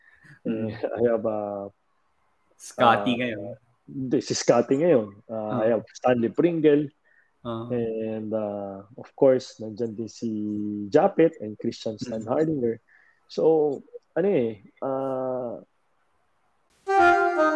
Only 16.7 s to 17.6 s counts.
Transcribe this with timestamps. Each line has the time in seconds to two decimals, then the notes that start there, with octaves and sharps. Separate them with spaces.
16.88 G4
16.98 F4
17.37 D#4